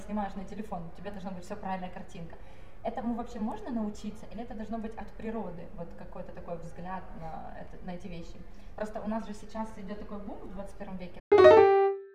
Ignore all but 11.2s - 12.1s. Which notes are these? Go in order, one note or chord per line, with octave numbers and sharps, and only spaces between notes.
G#4
F#4
D#5
A4
G4